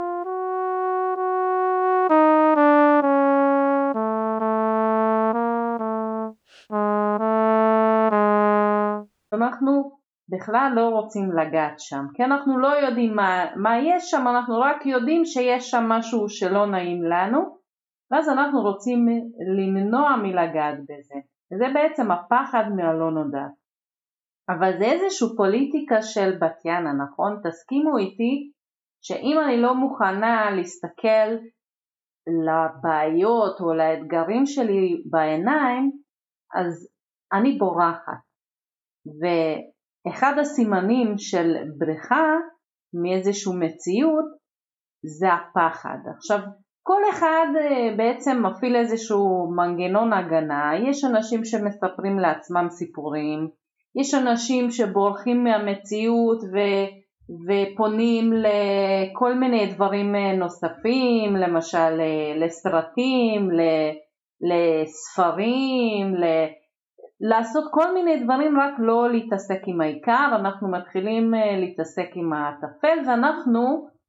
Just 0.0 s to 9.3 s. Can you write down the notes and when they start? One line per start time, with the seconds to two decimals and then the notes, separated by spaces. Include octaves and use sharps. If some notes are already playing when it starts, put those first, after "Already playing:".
Already playing: F4
0.25 F#4
1.16 F#4
2.10 D#4
2.56 D4
3.02 C#4
3.94 A3
4.40 A3
5.33 A#3
5.79 A3
6.72 G#3
7.19 A3
8.11 G#3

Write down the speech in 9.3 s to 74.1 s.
אנחנו בכלל לא רוצים לגעת שם, כי אנחנו לא יודעים מה, מה יש שם, אנחנו רק יודעים שיש שם משהו שלא נעים לנו, ואז אנחנו רוצים למנוע מלגעת בזה. וזה בעצם הפחד מהלא נודע. אבל זה איזושהי פוליטיקה של בת יאנה, נכון? תסכימו איתי שאם אני לא מוכנה להסתכל לבעיות או לאתגרים שלי בעיניים, אז אני בורחת. ואחד הסימנים של בריכה מאיזושהי מציאות זה הפחד. עכשיו כל אחד אה, בעצם מפעיל איזשהו מנגנון הגנה, יש אנשים שמספרים לעצמם סיפורים, יש אנשים שבורחים מהמציאות ו, ופונים לכל מיני דברים אה, נוספים, למשל אה, לסרטים, לספרים, ל... לעשות כל מיני דברים רק לא להתעסק עם העיקר, אנחנו מתחילים להתעסק עם הטפל ואנחנו